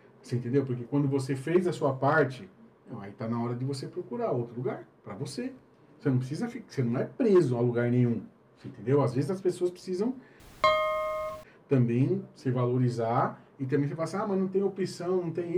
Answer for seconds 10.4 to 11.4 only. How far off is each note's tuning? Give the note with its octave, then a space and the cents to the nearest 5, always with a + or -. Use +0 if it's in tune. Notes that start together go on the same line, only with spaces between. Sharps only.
D#5 +0 C6 +35